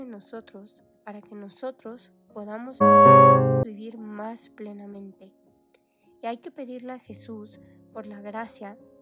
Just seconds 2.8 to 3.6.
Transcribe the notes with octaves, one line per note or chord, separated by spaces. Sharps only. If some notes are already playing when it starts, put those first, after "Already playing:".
Already playing: G#2 C#5
C3